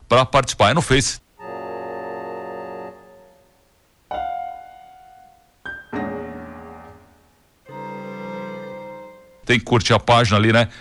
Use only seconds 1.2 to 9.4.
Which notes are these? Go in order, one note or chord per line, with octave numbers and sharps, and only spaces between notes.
F#2 A#2 F#3 G#4 A5 A#5
F5 F#5
G6
A#1 E2 G#3 C#4 F#5 A#6
C#3 F3 G3 D#4 A4 B4 C5 A#5